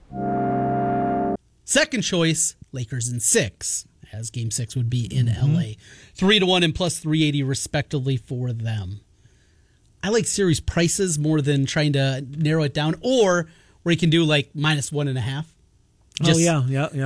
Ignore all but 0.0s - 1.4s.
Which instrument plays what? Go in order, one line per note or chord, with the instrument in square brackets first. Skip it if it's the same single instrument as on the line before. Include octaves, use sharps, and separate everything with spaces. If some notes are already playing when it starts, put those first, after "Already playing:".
[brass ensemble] C2 C3 A3 D4 F5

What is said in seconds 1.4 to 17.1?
Second choice, Lakers in six, as game six would be in Mm-hmm. LA. Three to one and plus 380 respectively for them. I like series prices more than trying to narrow it down, or where you can do like minus one and a half. oh yeah, yeah, yeah.